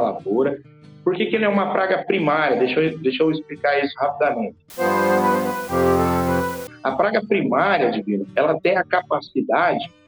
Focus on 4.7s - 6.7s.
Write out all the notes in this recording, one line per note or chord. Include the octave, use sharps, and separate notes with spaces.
G2 F3 B3 C5
B4
C5
B4
F2 C3 F3 C4 G4
A4
B4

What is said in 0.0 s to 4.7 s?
lavoura. Por que, que ele é uma praga primária? Deixa eu, deixa eu explicar isso rapidamente.